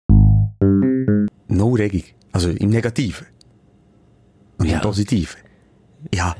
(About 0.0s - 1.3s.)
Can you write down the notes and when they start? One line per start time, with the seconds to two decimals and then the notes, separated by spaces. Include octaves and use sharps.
0.09 G#1
0.62 G2
0.82 C3
1.08 G#2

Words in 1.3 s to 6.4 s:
no Regung. Also im Negativen. Und ja. im Positiven. Ja.